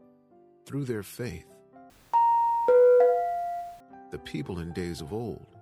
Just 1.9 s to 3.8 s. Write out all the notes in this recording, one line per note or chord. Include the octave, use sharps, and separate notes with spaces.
A#5
B4
F5